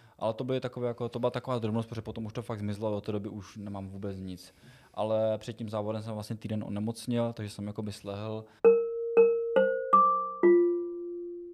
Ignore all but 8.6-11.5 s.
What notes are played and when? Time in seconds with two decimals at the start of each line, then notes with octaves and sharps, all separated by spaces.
8.65 A#4
9.17 A#4
9.56 C5
9.93 D6
10.43 F4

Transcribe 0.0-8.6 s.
ale to, byly takové, jako, to byla taková drobnost, protože potom už to fakt zmizlo a od té doby už nemám vůbec nic. Ale před tím závodem jsem vlastně týden onemocněl, takže jsem jakoby slehl,